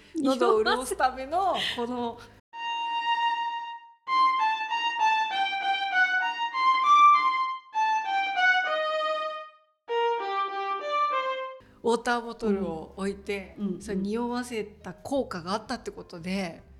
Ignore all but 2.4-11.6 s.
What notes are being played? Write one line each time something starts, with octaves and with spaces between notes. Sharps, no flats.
A#5
C6
A5
A#5
A5
G5
G5
F#5
A#5
C6
D6
C6
A5
G5
F#5
D#5
A#4
G4
G4
D5
C5